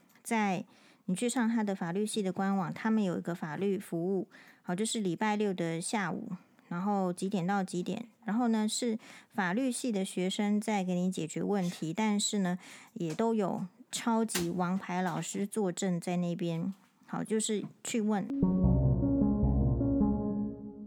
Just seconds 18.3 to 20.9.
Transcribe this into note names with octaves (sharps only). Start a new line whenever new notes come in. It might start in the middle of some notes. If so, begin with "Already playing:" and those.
Already playing: C#4
F#3
C2
A#2
C#4
G#3
C2
A#2
C#4
G#3